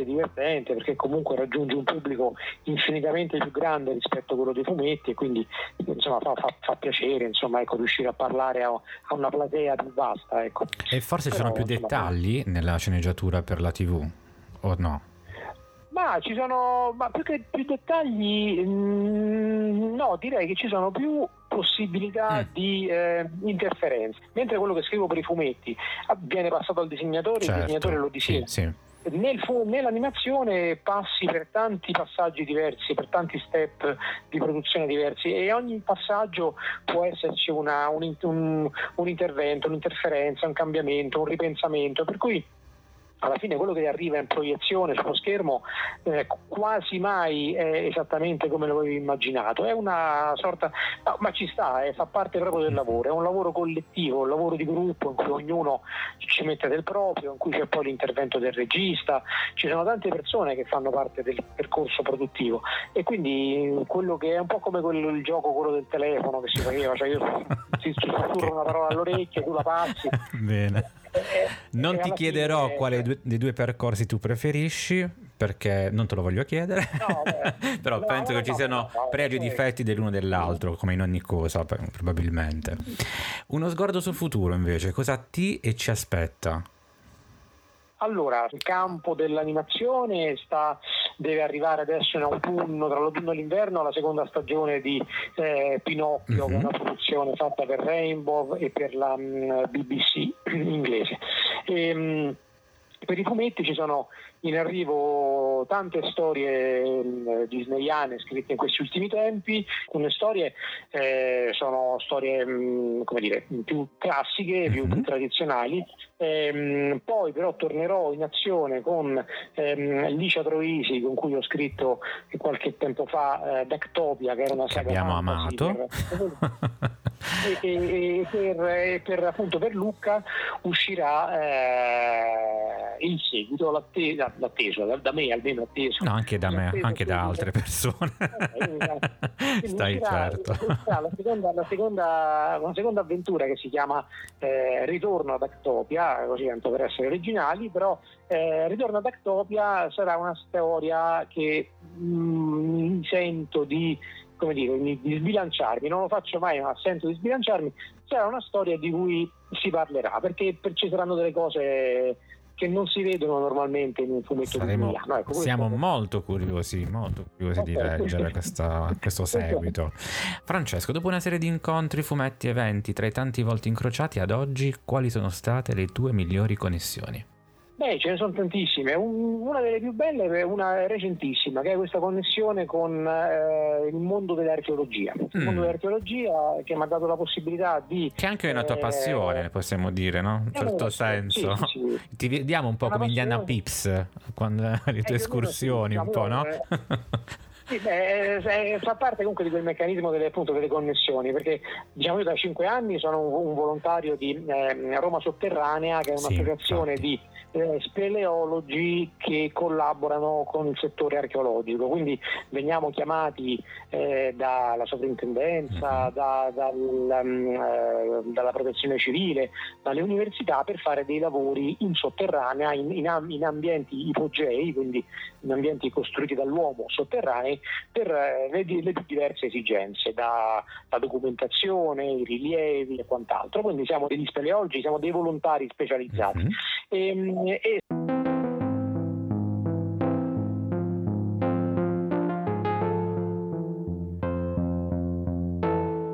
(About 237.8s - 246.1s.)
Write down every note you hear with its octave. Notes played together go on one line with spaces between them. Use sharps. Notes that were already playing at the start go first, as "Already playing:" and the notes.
E3 B3
C4
E3 C4
B3
G#2 C4
E3
G#2
E3
E3 C4
G#2
F3
G#2
F3 C4
F3
F3 D4
F4
G#2 G#4
G#4
F3 A4
F3
E3
F2
F2 C5
F2
F2
F2
E3 A4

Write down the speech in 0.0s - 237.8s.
divertente, perché comunque raggiunge un pubblico infinitamente più grande rispetto a quello dei fumetti e quindi insomma, fa, fa, fa, piacere insomma, ecco, riuscire a parlare a, a, una platea più vasta. Ecco. E forse ci sono più insomma, dettagli nella sceneggiatura per la TV, o no? Ma ci sono, ma più che più dettagli, mh, mm, no, direi che ci sono più possibilità mm. di eh, interferenze. Mentre quello che scrivo per i fumetti viene passato al disegnatore, certo. il disegnatore lo disegna. Sì, sì. Nel, nell'animazione passi per tanti passaggi diversi, per tanti step di produzione diversi e ogni passaggio può esserci una, un, un, un intervento, un'interferenza, un cambiamento, un ripensamento, per cui alla fine quello che arriva in proiezione sullo schermo eh, quasi mai è esattamente come lo avevi immaginato, è una sorta, no, ma ci sta, eh, fa parte proprio del lavoro, è un lavoro collettivo, un lavoro di gruppo in cui ognuno ci mette del proprio, in cui c'è poi l'intervento del regista, ci sono tante persone che fanno parte del percorso produttivo e quindi quello che è un po' come quello, il gioco, quello del telefono che si faceva, cioè io ti sussurro una parola all'orecchio, tu la passi. Bene. Eh, non ti chiederò fine... quale dei due percorsi tu preferisci perché non te lo voglio chiedere, no, però no, penso no, che ci siano pregi e difetti dell'uno dell'altro, come in ogni cosa, probabilmente. Uno sguardo sul futuro invece, cosa ti e ci aspetta? Allora, il campo dell'animazione sta, deve arrivare adesso in autunno, tra l'autunno e l'inverno, la seconda stagione di eh, Pinocchio, mm-hmm. che è una produzione fatta per Rainbow e per la mh, mm, BBC inglese. E, ehm, mh, per i fumetti ci sono in arrivo tante storie eh, disneyane scritte in questi ultimi tempi, alcune storie eh, sono storie mh, mm, come dire, più classiche, più, mm-hmm. tradizionali, ehm, poi però tornerò in azione con ehm, Licia Troisi con cui ho scritto qualche tempo fa eh, Dactopia che era una saga che abbiamo amato. E, e, e per, per, appunto per Lucca uscirà eh, il seguito, l'atteso, l'atteso da, da, me almeno atteso. No, anche da me, anche da altre persone. Eh, Stai uscirà, certo. Uscirà la, seconda, la, seconda, una seconda avventura che si chiama eh, Ritorno ad Actopia, così tanto per essere originali, però eh, Ritorno ad Actopia sarà una storia che mm, mi sento di come dire, di sbilanciarmi, non lo faccio mai ma sento di sbilanciarmi, sarà una storia di cui si parlerà, perché ci saranno delle cose che non si vedono normalmente in un fumetto Saremo, di Milano. Ecco, siamo molto curiosi, molto curiosi okay, di leggere questa, questo seguito. Francesco, dopo una serie di incontri, fumetti, eventi, tra i tanti volti incrociati ad oggi, quali sono state le tue migliori connessioni? Beh, ce ne sono tantissime. Un, una delle più belle è una recentissima, che è questa connessione con eh, il mondo dell'archeologia. Mm. Il mondo dell'archeologia che mi ha dato la possibilità di... Che anche è una tua eh, passione, possiamo dire, no? In certo eh, senso. Sì, sì. Ti vediamo un po' come passione... Indiana Pips, quando le tue escursioni, un po', no? Sì, beh, fa parte comunque di quel meccanismo delle, appunto, delle connessioni, perché diciamo io da cinque anni sono un, un volontario di eh, Roma Sotterranea, che è un'associazione sì, di eh, speleologi che collaborano con il settore archeologico, quindi veniamo chiamati eh, dalla sovrintendenza, mhm. da, dal, um, eh, dalla protezione civile, dalle università per fare dei lavori in sotterranea, in, in, in ambienti ipogei, quindi in ambienti costruiti dall'uomo sotterranei, per eh, le, le, diverse esigenze, da, da documentazione, i rilievi e quant'altro. Quindi siamo degli speleologi, siamo dei volontari specializzati. Mm-hmm. Ehm, e, e